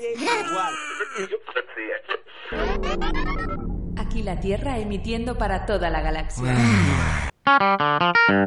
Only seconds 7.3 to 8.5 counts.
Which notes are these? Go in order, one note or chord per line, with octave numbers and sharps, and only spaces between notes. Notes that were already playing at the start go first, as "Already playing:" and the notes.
C#4
G3
D3
F3
A#4
G2